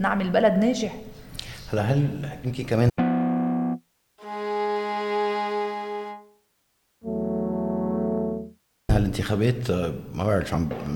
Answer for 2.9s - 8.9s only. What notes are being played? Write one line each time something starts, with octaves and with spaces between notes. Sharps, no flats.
F3 B3
G#3 G#4
E2 F#3 A3